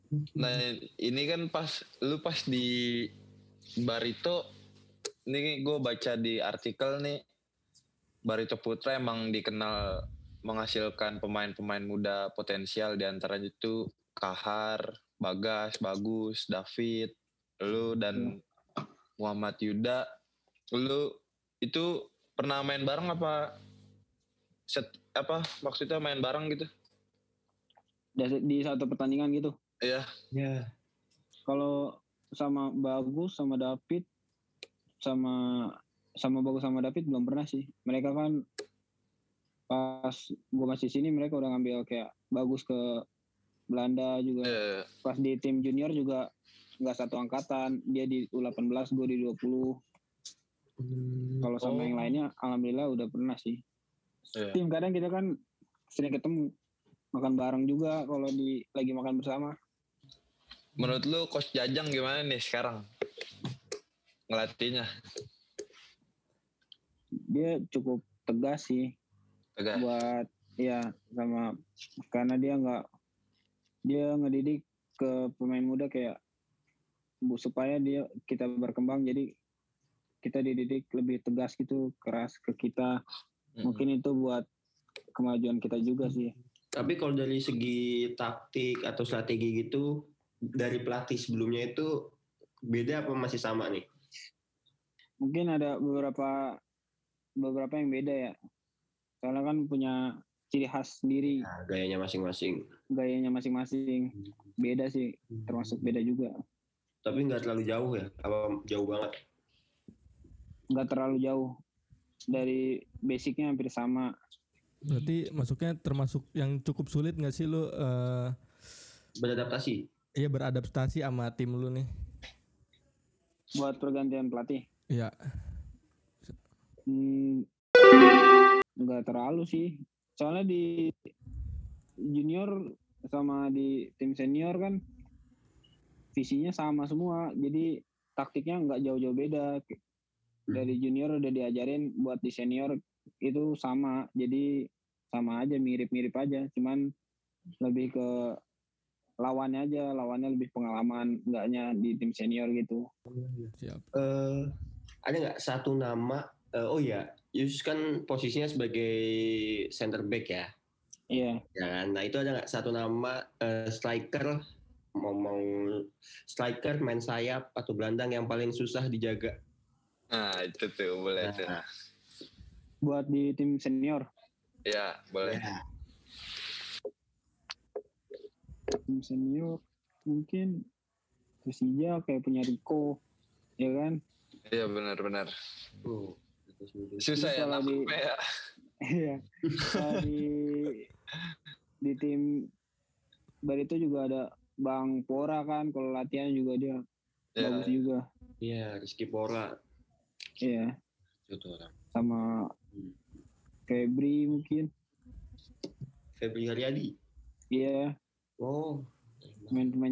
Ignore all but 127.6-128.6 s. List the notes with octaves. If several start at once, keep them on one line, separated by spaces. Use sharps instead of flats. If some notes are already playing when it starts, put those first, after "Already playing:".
B4
G4
C4
F#4
G4